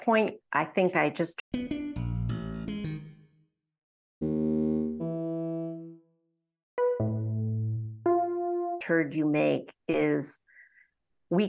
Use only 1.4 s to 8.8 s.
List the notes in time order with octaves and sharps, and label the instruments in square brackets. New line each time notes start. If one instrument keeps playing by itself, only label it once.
[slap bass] B3
D4
A#1
A1
G#3
D#3
[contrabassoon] D#2
E3
[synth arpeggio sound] B4
A2
F4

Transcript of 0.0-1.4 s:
point I think I just